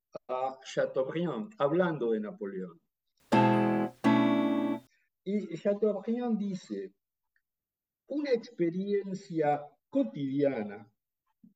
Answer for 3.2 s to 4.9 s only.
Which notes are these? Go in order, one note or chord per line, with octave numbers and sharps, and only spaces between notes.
E2 B2 G#3 C4 E4 A5
B2 A3 C#4 D4 E4